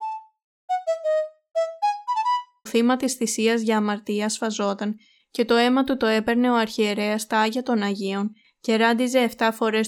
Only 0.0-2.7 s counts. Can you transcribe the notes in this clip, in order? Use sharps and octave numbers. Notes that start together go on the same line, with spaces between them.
A5
F#5
E5
D#5
E5
G#5
B5
A5
B5